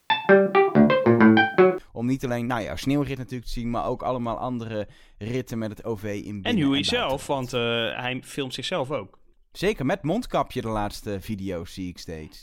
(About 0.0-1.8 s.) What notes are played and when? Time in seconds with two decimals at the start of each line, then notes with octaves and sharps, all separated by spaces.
0.10 A5
0.29 G3
0.55 G4
0.75 D2
0.90 C5
1.06 A#2
1.20 A2
1.37 G5
1.58 F#3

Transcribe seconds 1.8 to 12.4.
Om niet alleen, nou ja, sneeuwrit natuurlijk te zien, maar ook allemaal andere ritten met het OV in binnen En Huey zelf, want eh, hij filmt zichzelf ook. Zeker, met mondkapje de laatste video's zie ik steeds.